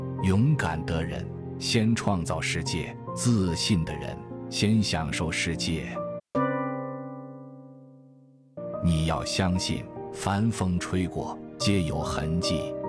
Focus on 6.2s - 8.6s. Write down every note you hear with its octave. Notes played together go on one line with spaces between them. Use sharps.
C#3 C4 B4 D5